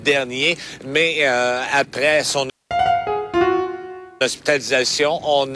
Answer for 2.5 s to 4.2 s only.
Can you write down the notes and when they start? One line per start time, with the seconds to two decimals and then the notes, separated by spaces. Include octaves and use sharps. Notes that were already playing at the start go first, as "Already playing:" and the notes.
2.71 F5
2.79 F#5
2.86 F5
3.07 G#4
3.34 F4
3.41 F#4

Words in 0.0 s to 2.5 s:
dernier, mais euh, après son